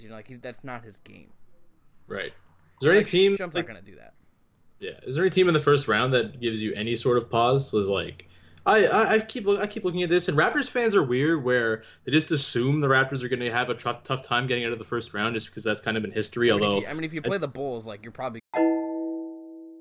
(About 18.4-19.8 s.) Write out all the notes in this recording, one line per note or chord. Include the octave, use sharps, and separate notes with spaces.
E4 B4 D#5 F#5 A5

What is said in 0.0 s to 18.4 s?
You know, like that's not his game. Right. Is there like, any team? Shump's like, not going to do that. Yeah. Is there any team in the first round that gives you any sort of pause? Was like I, I, I keep I keep looking at this, and Raptors fans are weird, where they just assume the Raptors are going to have a tough time getting out of the first round, just because that's kind of been history. I mean, although, you, I mean, if you play I, the Bulls, like you're probably